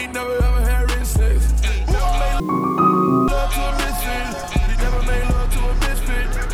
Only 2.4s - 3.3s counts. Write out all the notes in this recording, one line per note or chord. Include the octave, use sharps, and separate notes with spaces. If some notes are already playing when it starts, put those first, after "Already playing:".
Already playing: D#3 F#3 C6
C3 C#6
D6
D#3 F#3 D#6
C#6
C3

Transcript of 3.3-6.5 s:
love to a misfit. You never made love to a misfit.